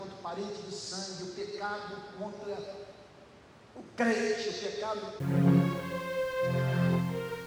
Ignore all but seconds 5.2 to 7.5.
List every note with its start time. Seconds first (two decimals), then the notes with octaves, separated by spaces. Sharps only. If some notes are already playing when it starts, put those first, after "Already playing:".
Already playing: F#2 C#3 F3
5.40 C#5
5.73 C5
6.39 F2 C3 F3
7.05 A#4